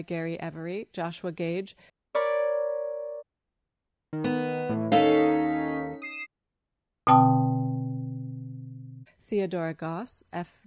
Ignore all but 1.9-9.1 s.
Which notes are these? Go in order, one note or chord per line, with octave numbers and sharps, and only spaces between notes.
A#4 C#5 D5 B5 D6
D#3
B3
A2 E3
D#2 C#4 D#4 A4 F5 B6
D#6 C7 E7
B2 D3 C4 G5 A5 D#6